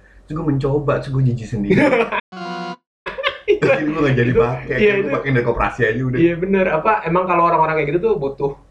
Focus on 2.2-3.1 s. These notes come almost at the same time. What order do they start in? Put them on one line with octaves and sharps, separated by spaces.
F#3 F4 F3 B3